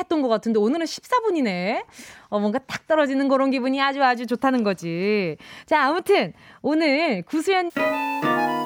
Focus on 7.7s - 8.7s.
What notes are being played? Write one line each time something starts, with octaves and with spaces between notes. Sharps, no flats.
C#4 B4 D#5
A5
D#3 B3 F4 D6
G#5
B5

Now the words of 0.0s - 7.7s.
했던 것 같은데 오늘은 14분이네. 어, 뭔가 딱 떨어지는 그런 기분이 아주 아주 좋다는 거지. 자, 아무튼 오늘 구수연